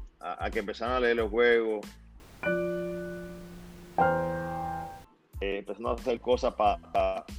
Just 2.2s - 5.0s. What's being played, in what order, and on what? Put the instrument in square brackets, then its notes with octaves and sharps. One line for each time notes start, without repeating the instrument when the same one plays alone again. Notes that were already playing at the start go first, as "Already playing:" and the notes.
[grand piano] F3 D7 [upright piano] D5 F#6
[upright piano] E2 C5 F6 [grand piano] G5 A#5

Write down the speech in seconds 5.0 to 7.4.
eh, empezando a hacer cosas para